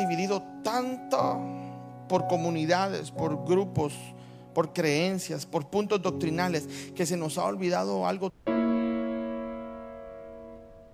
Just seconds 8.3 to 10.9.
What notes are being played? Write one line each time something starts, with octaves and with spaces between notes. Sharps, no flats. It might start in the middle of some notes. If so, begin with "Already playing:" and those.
A#3 E4 C#5